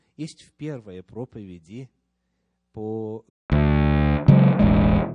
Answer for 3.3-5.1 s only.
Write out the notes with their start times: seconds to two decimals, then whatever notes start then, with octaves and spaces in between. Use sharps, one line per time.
3.52 D2
4.28 C#3 F#3 G#3
4.59 E1 A1 G#3